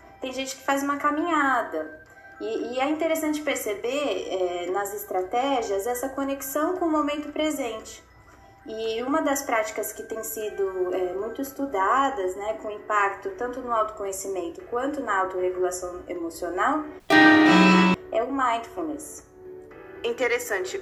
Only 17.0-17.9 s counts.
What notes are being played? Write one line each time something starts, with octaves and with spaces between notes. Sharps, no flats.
D#4 F4 G4 G#4 E5
F#3 E4 F#4